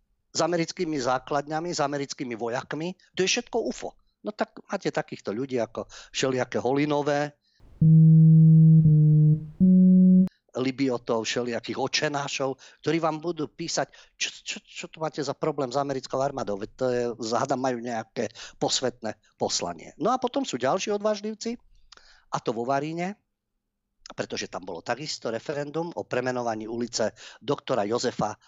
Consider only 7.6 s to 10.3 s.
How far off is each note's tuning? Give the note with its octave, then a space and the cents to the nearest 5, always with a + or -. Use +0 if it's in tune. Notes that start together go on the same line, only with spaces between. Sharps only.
D#3 +45
D#3 -35
F#3 -5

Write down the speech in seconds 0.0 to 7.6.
s americkými základňami, s americkými vojakmi, to je všetko UFO. No tak máte takýchto ľudí ako všelijaké Holinové,